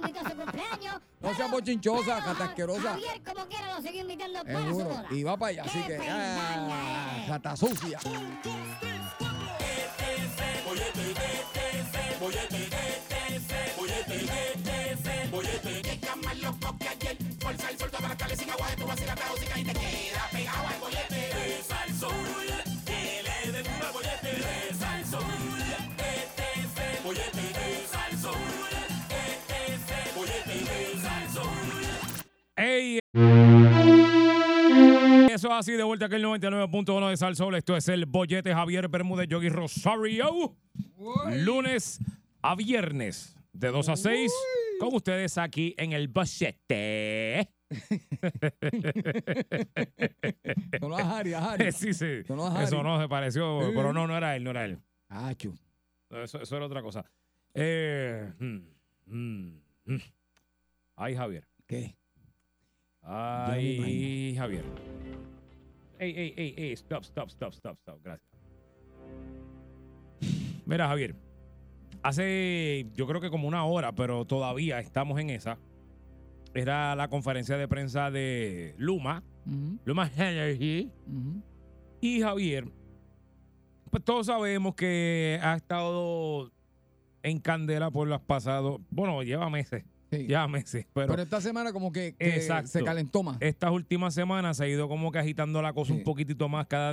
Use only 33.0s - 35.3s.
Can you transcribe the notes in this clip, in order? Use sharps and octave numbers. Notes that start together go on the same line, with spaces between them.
A#2
E4
C4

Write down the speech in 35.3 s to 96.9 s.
eso es así de vuelta aquí el 99.1 de Sal Sol. Esto es el bollete Javier Bermúdez Yogi Rosario. Lunes a viernes de 2 a 6 con ustedes aquí en el bollete. No a Harry, a Harry. sí, sí. Eso no es Harry. Eso no se pareció, pero no, no era él, no era él. Acho. Eso, eso era otra cosa. Eh, mm, mm, mm. Ay, Javier. ¿Qué? Ay, Javier. Ey, ey, ey, ey, stop, stop, stop, stop, stop. Gracias. Mira, Javier. Hace, yo creo que como una hora, pero todavía estamos en esa. Era la conferencia de prensa de Luma, Luma Energy. Y Javier, pues todos sabemos que ha estado en candela por los pasados. Bueno, lleva meses. Sí. Lleva meses. Pero, Pero esta semana como que, que Exacto. se calentó más. estas últimas semanas se ha ido como que agitando la cosa Sí. un poquitito más cada